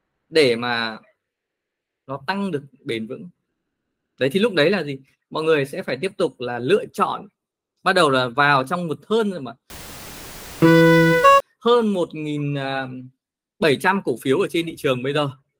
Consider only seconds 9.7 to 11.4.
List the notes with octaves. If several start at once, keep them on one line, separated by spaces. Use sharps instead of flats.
E3 B4
C#5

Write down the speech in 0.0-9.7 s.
để mà nó tăng được bền vững? Đấy thì lúc đấy là gì? Mọi người sẽ phải tiếp tục là lựa chọn bắt đầu là vào trong một hơn rồi mà